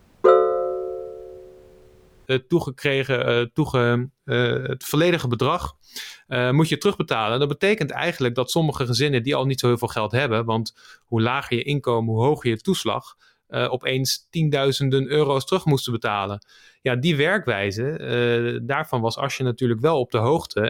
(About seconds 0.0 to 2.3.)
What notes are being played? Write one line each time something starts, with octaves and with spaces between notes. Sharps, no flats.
F#4 A4 C5 D5 F5 E6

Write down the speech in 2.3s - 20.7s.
toegekregen, uh, toege, het volledige bedrag moet je terugbetalen. Dat betekent eigenlijk dat sommige gezinnen die al niet zo heel veel geld hebben, want hoe lager je inkomen, hoe hoger je toeslag, uh, opeens tienduizenden euro's terug moesten betalen. Ja, die werkwijze, uh, daarvan was Asje natuurlijk wel op de hoogte.